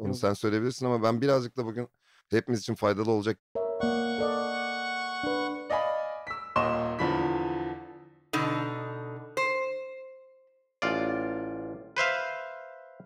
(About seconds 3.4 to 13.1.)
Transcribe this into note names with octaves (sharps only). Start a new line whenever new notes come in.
A#4 C#5 E5
A#3 D5 F#5 C#6
A4 D5 D#5
D4 B4
D5 D#5 F5 G#5 B5
E6 B6
D#1 D#2 D#5 C6 E7
E2 D3 E3 F3 B5 B6
B2 D3 D#4
C5
A1 F4 D5
B4 C5 E5 F5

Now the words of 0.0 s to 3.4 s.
Onu Yok. sen söyleyebilirsin ama ben birazcık da bugün hepimiz için faydalı olacak.